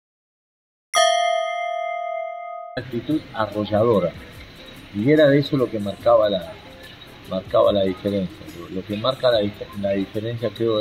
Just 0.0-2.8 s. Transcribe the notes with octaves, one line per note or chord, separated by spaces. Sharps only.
E5 F5 D#6 C7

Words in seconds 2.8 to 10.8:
actitud arrolladora. Y era de eso lo que marcaba la, marcaba la diferencia. Lo que marca la, la diferencia creo